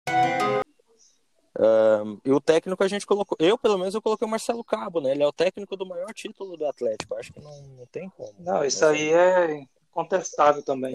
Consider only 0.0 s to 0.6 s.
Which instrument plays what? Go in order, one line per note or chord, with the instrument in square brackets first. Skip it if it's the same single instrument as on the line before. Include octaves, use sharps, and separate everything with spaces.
[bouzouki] E3 F#5
C4
G#3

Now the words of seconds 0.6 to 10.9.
Ahn, e o técnico a gente colocou, eu pelo menos eu coloquei o Marcelo Cabo, né? Ele é o técnico do maior título do Atlético. Acho que não, não tem como. Não, isso aí é contestável também.